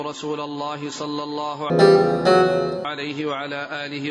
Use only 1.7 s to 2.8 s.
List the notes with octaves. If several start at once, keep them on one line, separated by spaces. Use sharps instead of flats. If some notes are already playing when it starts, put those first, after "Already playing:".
Already playing: E2 C#3 F3
G3
F#3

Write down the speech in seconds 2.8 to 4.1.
عليه وعلى آله